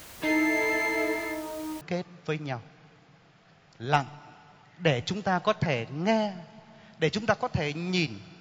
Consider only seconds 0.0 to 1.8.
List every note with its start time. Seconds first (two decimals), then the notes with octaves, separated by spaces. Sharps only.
0.23 D#4 E4 A4 C7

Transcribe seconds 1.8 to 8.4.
kết với nhau. Lặng để chúng ta có thể nghe để chúng ta có thể nhìn